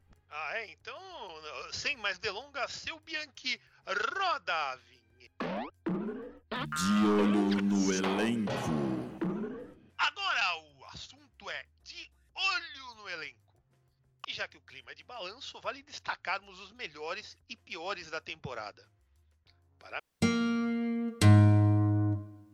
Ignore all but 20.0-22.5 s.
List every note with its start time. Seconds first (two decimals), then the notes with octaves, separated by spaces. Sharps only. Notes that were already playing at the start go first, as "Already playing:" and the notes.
20.22 A#3
21.21 G#2